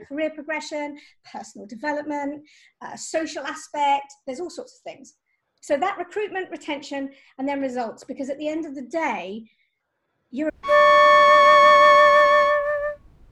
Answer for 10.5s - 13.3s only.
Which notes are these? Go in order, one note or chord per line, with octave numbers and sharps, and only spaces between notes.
D5 C#6